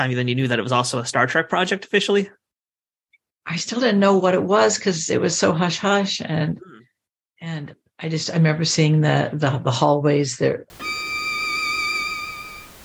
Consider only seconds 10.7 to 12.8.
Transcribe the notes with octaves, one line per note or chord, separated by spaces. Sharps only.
D#6 D7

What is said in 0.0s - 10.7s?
time you then you knew that it was also a Star Trek project officially? I still didn't know what it was because it was so hush hush and hmm. and I just I remember seeing the the, the hallways there.